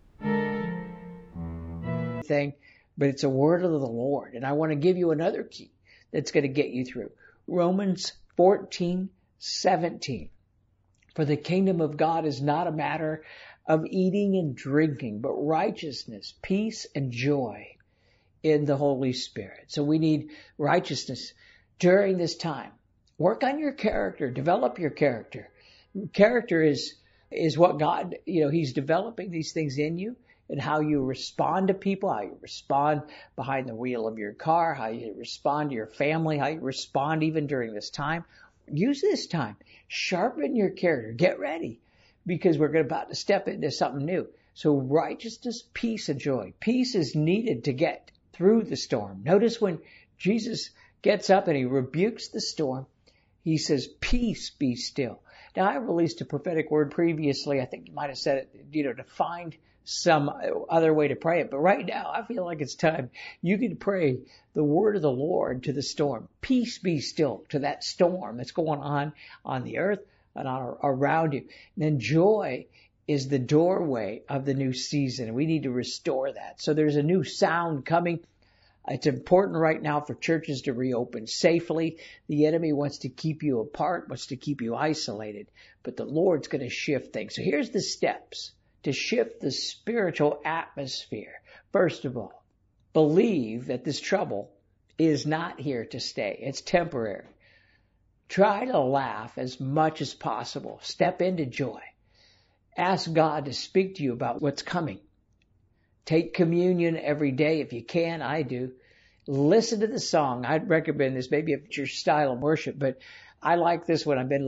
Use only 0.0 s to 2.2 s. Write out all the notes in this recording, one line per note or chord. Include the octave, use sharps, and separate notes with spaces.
D3 G#3 A4 A#4
F3
E2
A#2 E3 B4 E5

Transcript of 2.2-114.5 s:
thing, but it's a word of the Lord. And I want to give you another key that's going to get you through. Romans 14, 17. For the kingdom of God is not a matter of eating and drinking, but righteousness, peace, and joy in the Holy Spirit. So we need righteousness during this time. Work on your character, develop your character. Character is, is what God, you know, He's developing these things in you and how you respond to people, how you respond behind the wheel of your car, how you respond to your family, how you respond even during this time. Use this time. Sharpen your character. Get ready because we're about to step into something new. So righteousness, peace, and joy. Peace is needed to get through the storm. Notice when Jesus gets up and he rebukes the storm, he says, peace be still. Now I released a prophetic word previously. I think you might have said it, you know, to find some other way to pray it. But right now, I feel like it's time. You can pray the word of the Lord to the storm. Peace be still to that storm that's going on on the earth and on, around you. And then joy is the doorway of the new season. We need to restore that. So there's a new sound coming. It's important right now for churches to reopen safely. The enemy wants to keep you apart, wants to keep you isolated, but the Lord's going to shift things. So here's the steps to shift the spiritual atmosphere. First of all, believe that this trouble is not here to stay. It's temporary. Try to laugh as much as possible. Step into joy. Ask God to speak to you about what's coming. Take communion every day if you can. I do. Listen to the song. I'd recommend this. Maybe it's your style of worship, but I like this one. I've been